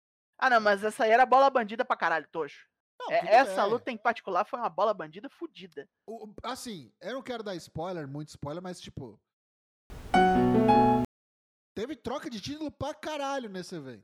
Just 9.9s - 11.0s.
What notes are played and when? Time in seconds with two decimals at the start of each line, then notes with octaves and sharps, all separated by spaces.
10.14 F#3 F#5
10.35 B2
10.54 A3
10.68 G#5
10.75 B2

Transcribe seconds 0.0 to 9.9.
Ah, não, mas essa aí era bola bandida pra caralho, Tocho. Não, É, essa bem. luta em particular foi uma bola bandida fudida. O- assim, eu não quero dar spoiler, muito spoiler, mas tipo.